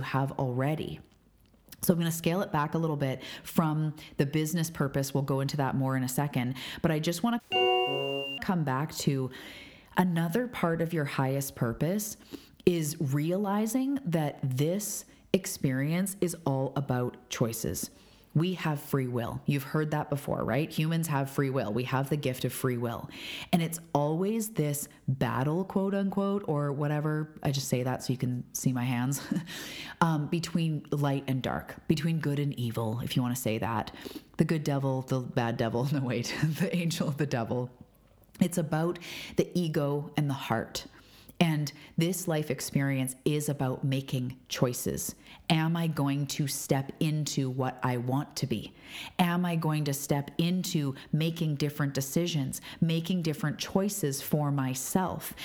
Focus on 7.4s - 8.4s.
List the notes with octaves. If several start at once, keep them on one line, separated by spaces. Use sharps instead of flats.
F#4 B4 F#5 F7
C#3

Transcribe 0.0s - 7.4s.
have already so I'm going to scale it back a little bit from the business purpose. We'll go into that more in a second. But I just want